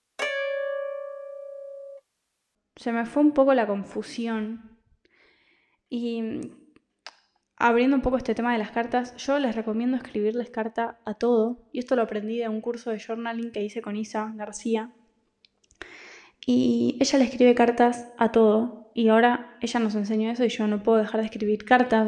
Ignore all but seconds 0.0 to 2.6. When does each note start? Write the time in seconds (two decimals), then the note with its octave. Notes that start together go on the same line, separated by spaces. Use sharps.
0.19 C#5 D5